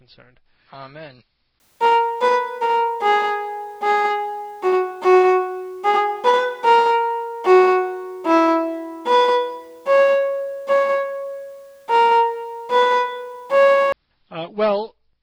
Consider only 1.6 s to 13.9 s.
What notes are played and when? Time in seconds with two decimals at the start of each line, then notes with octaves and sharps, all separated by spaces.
1.81 A#4
2.21 B4
2.61 A#4
3.02 G#4
3.83 G#4
4.63 F#4
5.03 F#4
5.84 G#4
6.25 B4
6.64 A#4
7.46 F#4
8.26 E4
9.06 B4
9.87 C#5
10.68 C#5
11.90 A#4
12.70 B4
13.51 C#5